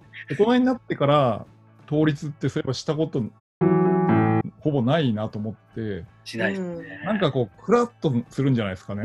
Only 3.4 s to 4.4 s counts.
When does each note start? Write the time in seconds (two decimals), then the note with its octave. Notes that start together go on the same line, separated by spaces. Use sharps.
3.61 E3 F#3
3.85 E3
4.09 A2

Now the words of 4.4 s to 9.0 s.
ほぼないなと思って、しないですね。なんかこう、クラッとするんじゃないですかね。